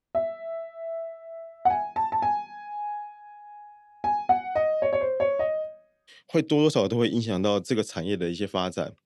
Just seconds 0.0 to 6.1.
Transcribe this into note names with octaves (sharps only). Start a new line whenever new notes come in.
E5
F#5
G#5
A5
A5
G#5
G#5
F#5
D#5
C#5
C#5
C5
C#5
D#5